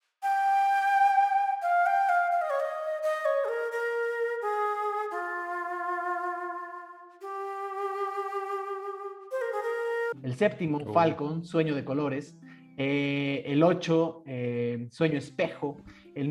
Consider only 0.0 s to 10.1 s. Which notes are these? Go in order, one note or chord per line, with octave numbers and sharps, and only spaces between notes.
G5
F5
G5
F5
F5
D#5
C#5
D#5
D#5
C#5
G#4
A#4
A#4
G#4
F4
G4
C5
A#4
G#4
A#4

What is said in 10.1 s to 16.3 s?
el séptimo Oh. Falcon, sueño de colores, eh, el 8 sueño espejo, el